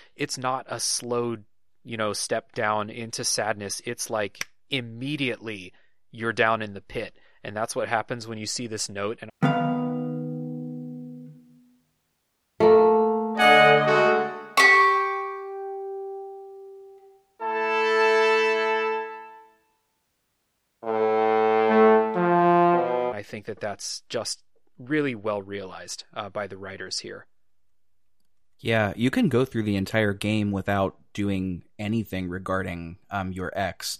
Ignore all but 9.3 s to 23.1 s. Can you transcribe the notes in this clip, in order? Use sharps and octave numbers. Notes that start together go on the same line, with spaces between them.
D#3 B3 F5
A3 A#3
D3 D5 D#5 F#5 G#5
G#3 A3 F#4
G4 C#6
A3 E4 A4 A5
A2
A3
F3
B2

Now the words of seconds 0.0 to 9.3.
it's not a slow you know step down into sadness it's like immediately you're down in the pit and that's what happens when you see this note and